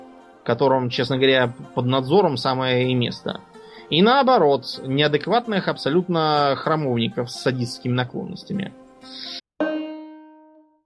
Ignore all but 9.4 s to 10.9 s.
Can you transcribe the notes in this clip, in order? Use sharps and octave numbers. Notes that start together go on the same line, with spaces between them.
D#4